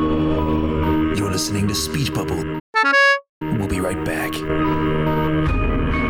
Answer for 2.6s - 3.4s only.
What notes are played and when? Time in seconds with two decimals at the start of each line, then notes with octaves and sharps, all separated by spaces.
2.75 A4
2.84 C#4
2.93 C#5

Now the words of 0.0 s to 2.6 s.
Listening to Speech Bubble.